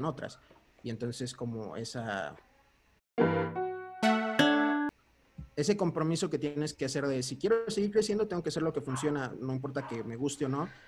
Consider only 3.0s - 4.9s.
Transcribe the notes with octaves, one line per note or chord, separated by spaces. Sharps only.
G2 E3 A#3
F#4
A3 E5 F#5
D4 G#6